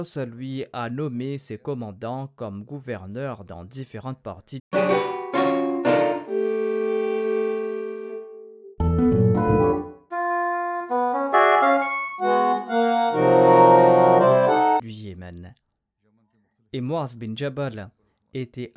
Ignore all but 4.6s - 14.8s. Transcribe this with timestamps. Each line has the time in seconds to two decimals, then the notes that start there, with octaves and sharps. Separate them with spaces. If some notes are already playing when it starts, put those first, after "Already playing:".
4.73 F#3 D4 G4 G#4
4.89 F#4 G4 B4
5.34 C#4 F4 F#4 C#5
5.85 D4 D#4 F4 A4 A#4
6.28 A3 G4
8.80 E2 A4
8.98 B3
9.11 G2 A#2 F#3
9.35 A2 D3 F4 B4
9.47 B1 A2 D#3
9.60 F2 G4 C#5
10.11 F4
10.90 B3
11.13 C#4
11.33 F#4 G#4 D5 E5
11.62 C#4 F5
11.81 C#6
12.21 G#3 B3 F#4 F#5
12.69 A#3 F5 F#5
13.13 C3 F3 F#3 D#4 F#4 A#4
14.19 C3 G3 E4 C5 D5
14.47 D#4 A4 F#5